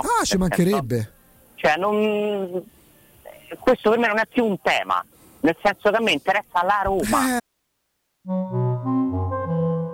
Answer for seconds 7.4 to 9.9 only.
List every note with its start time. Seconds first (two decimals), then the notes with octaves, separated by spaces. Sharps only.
8.27 F#3
8.49 B2
8.85 C4
9.10 F#2
9.31 C5
9.46 E3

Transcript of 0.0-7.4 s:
Ah, ci mancherebbe. cioè, non... questo per me non è più un tema, nel senso che a me interessa la Roma.